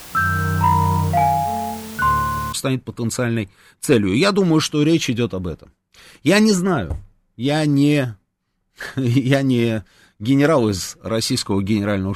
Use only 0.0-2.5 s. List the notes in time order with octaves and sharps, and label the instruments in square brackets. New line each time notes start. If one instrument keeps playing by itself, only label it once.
[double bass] F#2 D#3 [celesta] E6 G6
[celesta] A#5 B5
F5 G#5
[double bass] A3
[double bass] D2 A2 [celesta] C6 F#6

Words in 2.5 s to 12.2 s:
станет потенциальной целью. Я думаю, что речь идет об этом. Я не знаю, я не, я не генерал из российского генерального